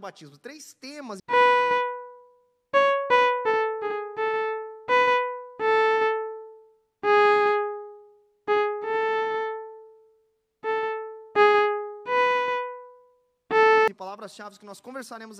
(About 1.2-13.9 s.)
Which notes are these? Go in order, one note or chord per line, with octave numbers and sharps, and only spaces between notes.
B4
C#5
B4
A4
G#4
A4
B4
A4
G#4
G#4
A4
A4
G#4
B4
A4